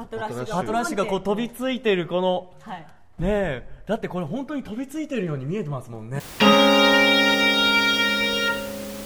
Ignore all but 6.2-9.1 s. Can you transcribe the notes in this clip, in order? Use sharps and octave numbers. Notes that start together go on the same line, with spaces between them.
G#3 C4 C#4 A#4 A#5